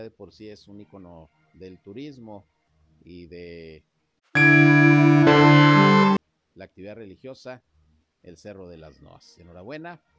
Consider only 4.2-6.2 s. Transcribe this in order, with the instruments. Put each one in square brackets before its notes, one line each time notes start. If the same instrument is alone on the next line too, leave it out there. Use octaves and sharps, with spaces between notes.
[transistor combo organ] D3 [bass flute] E4 [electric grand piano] G#6 D7
[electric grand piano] D3 [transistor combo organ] A4 C5
[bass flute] G3